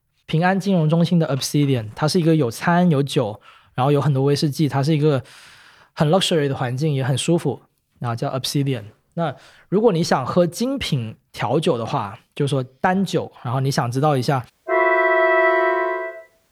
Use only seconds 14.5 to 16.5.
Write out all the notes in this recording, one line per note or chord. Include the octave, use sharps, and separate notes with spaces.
F4 F#4 A4 B4 C5 E5